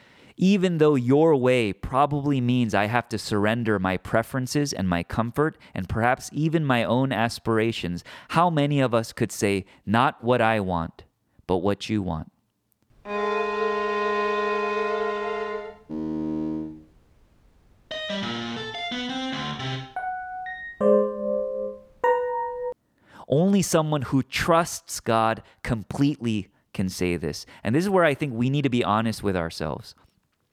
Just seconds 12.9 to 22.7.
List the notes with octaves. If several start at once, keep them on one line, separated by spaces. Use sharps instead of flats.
G#3 A4 F5
D#2
D#5
G3
A#2
A4
F5
B3
C4
D2
C3
F#5
A#6
G#3 C5 D5
B4 A#5